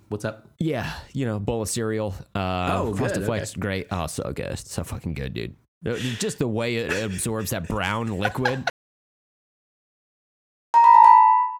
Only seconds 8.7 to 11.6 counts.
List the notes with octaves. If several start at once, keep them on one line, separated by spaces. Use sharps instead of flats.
A#5
B5
A5
B5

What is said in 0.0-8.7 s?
What's up? Yeah, you know, bowl of cereal. Uh, Oh, Frosted Flakes, great. Oh, so good, so fucking good, dude. Uh, Just the way it absorbs that brown liquid.